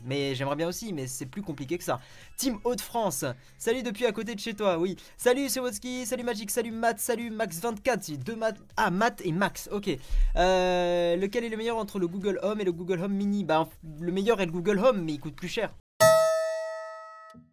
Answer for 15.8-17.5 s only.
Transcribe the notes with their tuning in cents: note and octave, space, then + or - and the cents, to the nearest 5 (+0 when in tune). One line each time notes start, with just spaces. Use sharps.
E5 -40 A5 +10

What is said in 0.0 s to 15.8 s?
Mais j'aimerais bien aussi, mais c'est plus compliqué que ça. Team Hauts-de-France, salut depuis à côté de chez toi, oui. Salut Sewotski, salut Magic, salut Matt, salut Max24, c'est deux Matt. Ah, Matt et Max, ok. Euh, lequel est le meilleur entre le Google Home et le Google Home Mini? Bah, meilleur est le Google Home, mais il coûte plus cher.